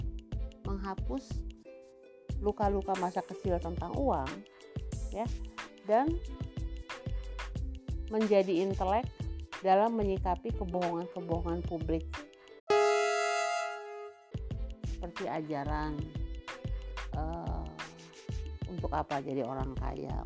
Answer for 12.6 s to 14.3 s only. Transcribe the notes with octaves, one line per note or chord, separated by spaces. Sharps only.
G#4 E5 F5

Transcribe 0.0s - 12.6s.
menghapus luka-luka masa kecil tentang uang ya dan menjadi intelek dalam menyikapi kebohongan-kebohongan publik